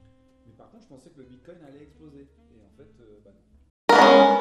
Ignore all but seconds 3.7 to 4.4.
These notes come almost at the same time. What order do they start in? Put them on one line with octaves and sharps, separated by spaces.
A#4 B3 A#3 G#3 C#4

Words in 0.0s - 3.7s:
Mais par contre, je pensais que le Bitcoin allait exploser. Et en fait, euh, bah non.